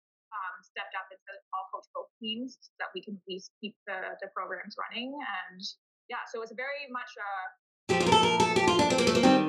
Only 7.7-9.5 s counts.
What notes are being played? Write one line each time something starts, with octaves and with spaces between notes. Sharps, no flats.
A#2 F3 A3 G4
F4
A#4
A4
A#4
A4
G4
F4
D4
C4
A#3
A3
A#3
D#3 G3 C4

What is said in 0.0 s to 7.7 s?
um, stepped up and said, I'll coach both teams so that we can at least keep the, the programs running. And yeah, so it was very much a